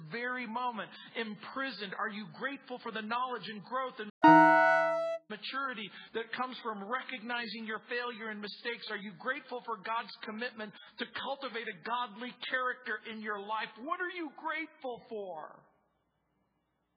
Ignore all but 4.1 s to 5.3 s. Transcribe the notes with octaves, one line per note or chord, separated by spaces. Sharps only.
E3 D#4 E5 F#5 A#5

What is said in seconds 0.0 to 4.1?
very moment, imprisoned? Are you grateful for the knowledge and growth and